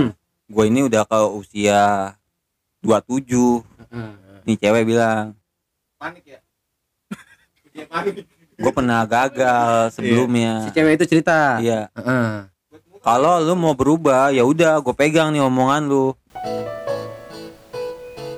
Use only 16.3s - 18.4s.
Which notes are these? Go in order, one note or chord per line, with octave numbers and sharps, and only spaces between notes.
F#5
A2 E3 A3 C#4 E4 E5
E5
D5
A2 E3 A3 C#4 E4 C#5
E3 A3 E4
E3 A3 E4 B4
C#3 E3 A3 E4